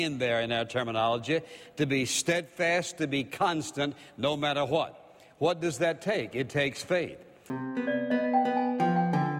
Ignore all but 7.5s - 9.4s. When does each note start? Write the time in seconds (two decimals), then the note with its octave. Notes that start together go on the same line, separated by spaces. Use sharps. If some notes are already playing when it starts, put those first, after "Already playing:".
Already playing: C3
7.77 B3
7.87 D5
8.10 B3 D#5
8.34 G5
8.45 B3
8.57 G#5
8.80 F3 G5
8.96 G5
9.13 D3 G#5